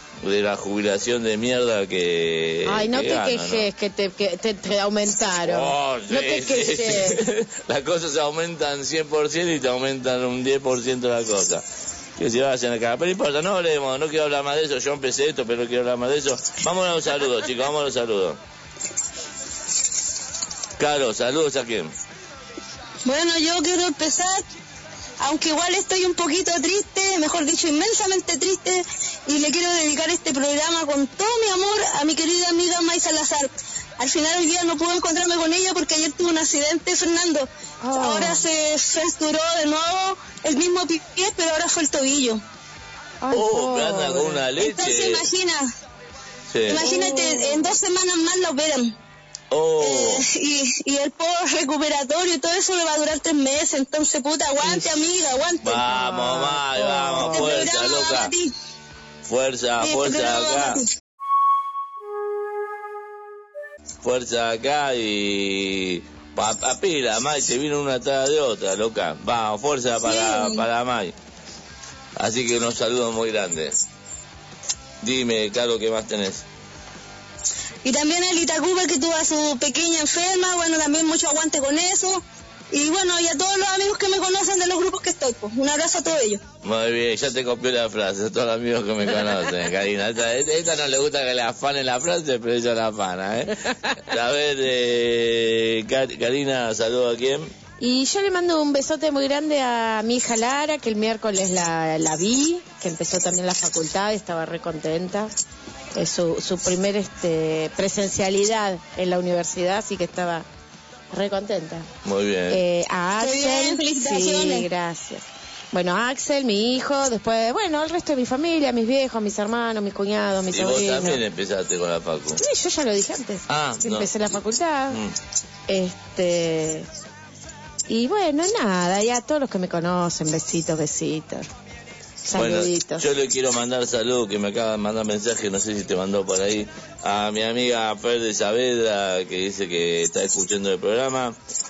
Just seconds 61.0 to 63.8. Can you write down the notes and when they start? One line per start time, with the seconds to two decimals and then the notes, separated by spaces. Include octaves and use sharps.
61.21 C#6
61.97 G#4
63.55 D5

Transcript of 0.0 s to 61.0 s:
de la jubilación de mierda que. Ay, no que te quejes que, te, que te, te aumentaron. Oh, no te sí, quejes. sí. Las cosas aumentan 100% y te aumentan un 10% la cosa. Que se vayan acá. Pero no importa, no hablemos, no quiero hablar más de eso. Yo empecé esto, pero no quiero hablar más de eso. Vamos a los saludos, chicos, vamos a los saludos. Caro, saludos a quién. Bueno, yo quiero empezar, aunque igual estoy un poquito triste, mejor dicho, inmensamente triste, y le quiero dedicar este programa con todo mi amor a mi querida amiga May Salazar. Al final del día no pude encontrarme con ella porque ayer tuve un accidente, Fernando. Oh. Ahora se fracturó de nuevo el mismo pie, pero ahora fue el tobillo. Ay, Oh, pobre. con una Entonces leche. imagina, Sí. imagínate, en dos semanas más lo operan. Oh, Eh, y, y el post recuperatorio y todo eso le va a durar tres meses. Entonces, puta, aguante, amiga, aguante. vamos, May, vamos, Este fuerza, programa va loca. Fuerza, Sí, fuerza acá.